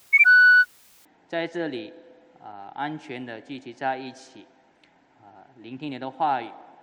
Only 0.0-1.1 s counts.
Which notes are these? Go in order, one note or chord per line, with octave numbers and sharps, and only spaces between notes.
C#7
D7
F#6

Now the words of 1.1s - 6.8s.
在这里啊安全的聚集在一起啊聆听你的话语